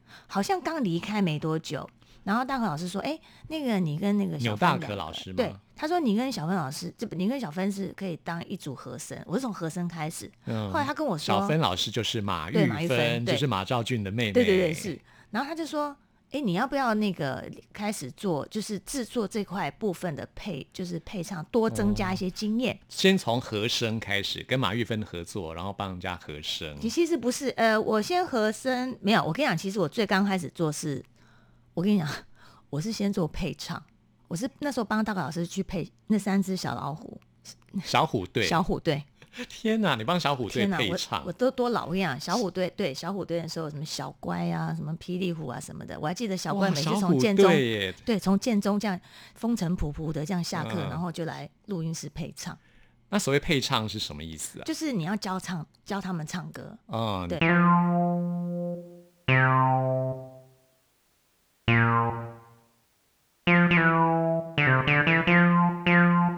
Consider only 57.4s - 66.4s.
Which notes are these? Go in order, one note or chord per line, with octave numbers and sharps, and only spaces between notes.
E3
F3
C3
A#2
F3
F3
E3
D3
C3
D3
E3
F3
F3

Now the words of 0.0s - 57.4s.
好像刚离开没多久，然后大可老师说，哎，那个你跟那个小钮大可老师吗？对，他说你跟小芬老师，这你跟小芬是可以当一组和声，我是从和声开始，嗯。后来他跟我说，小芬老师就是马玉芬就是马兆俊的妹妹。对对对，是。然后他就说：“哎，你要不要那个开始做，就是制作这块部分的配，就是配唱，多增加一些经验？”先从和声开始，跟马玉芬合作，然后帮人家和声。你其实不是，呃，我先和声没有。我跟你讲，其实我最刚开始做是，我跟你讲，我是先做配唱，我是那时候帮大高老师去配那三只小老虎，小虎队，小虎队。天哪！你帮小虎队配唱。我，都多老！我跟你讲，小虎队对小虎队的时候，什么小乖啊，什么霹雳虎啊什么的，我还记得小乖每次从建中对从建中这样风尘仆仆的这样下课，嗯。然后就来录音室配唱，那所谓配唱是什么意思啊？就是你要教唱教他们唱歌，嗯，对。